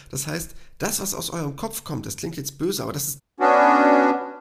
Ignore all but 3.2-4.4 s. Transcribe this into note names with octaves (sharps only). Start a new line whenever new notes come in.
B3 C#4 D4 F#4